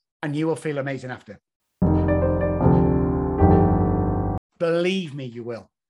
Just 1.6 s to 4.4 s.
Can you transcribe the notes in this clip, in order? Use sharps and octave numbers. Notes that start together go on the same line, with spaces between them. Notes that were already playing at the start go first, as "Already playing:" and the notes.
F1 F2 D#3
D5
C5
D5
D2 C3 F3
G1 F2 D#3 G4
A4
G4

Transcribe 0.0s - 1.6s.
and you will feel amazing after.